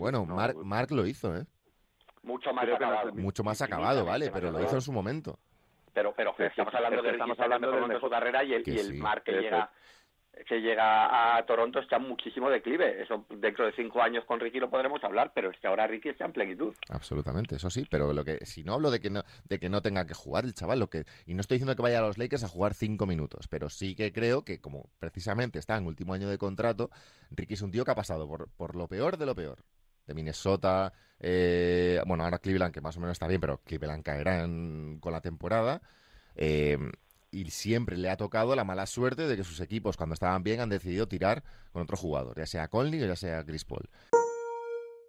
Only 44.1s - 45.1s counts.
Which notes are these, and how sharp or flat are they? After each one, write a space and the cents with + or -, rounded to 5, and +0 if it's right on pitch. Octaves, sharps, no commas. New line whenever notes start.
A#4 +5